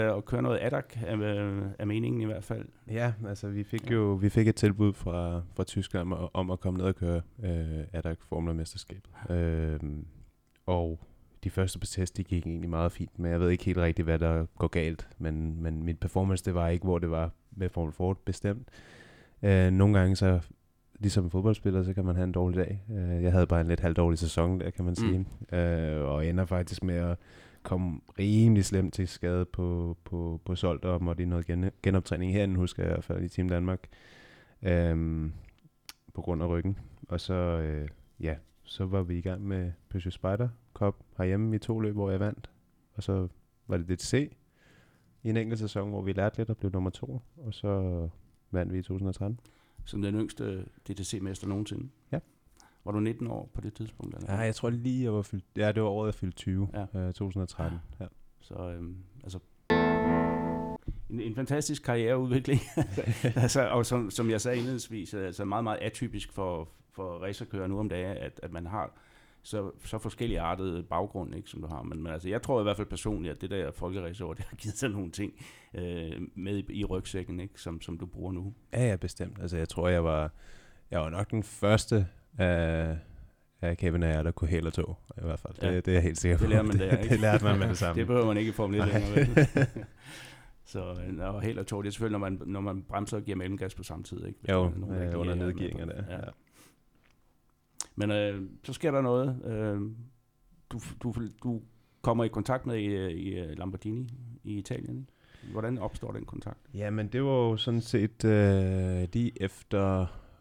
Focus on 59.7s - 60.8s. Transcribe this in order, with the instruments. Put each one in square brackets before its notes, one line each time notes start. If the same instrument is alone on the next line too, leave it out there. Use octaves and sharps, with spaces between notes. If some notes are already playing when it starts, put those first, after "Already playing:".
Already playing: [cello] E2 [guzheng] A3
[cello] E2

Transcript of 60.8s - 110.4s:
en, en fantastisk karriereudvikling, altså, og som, som jeg sagde indledningsvis, altså meget, meget atypisk for, for racerkører nu om dagen, at, at man har så, så forskellige artede baggrund, ikke, som du har. Men, men altså, jeg tror i hvert fald personligt, at det der folkeracer, det har givet sig nogle ting øh, med i, i rygsækken, ikke, som, som du bruger nu. Ja, ja, bestemt. Altså, jeg tror, jeg var, jeg var nok den første af, af Kevin og jeg, der kunne hæle tog, i hvert fald. Ja. Det, det er jeg helt sikker på. Det lærer man der, ikke? det lærte man med det samme. Det behøver man ikke i Formel 1 Nej. længere? Så øh, og helt og tog, det er selvfølgelig, når man, når man bremser og giver mellemgas på samme tid. Ikke? Jo, der der øh, under er nedgeringerne. det. Ja. Ja. Men øh, så sker der noget. Øh, du, du, du kommer i kontakt med øh, i, i Lamborghini i Italien. Hvordan opstår den kontakt? ja, men det var jo sådan set øh, lige efter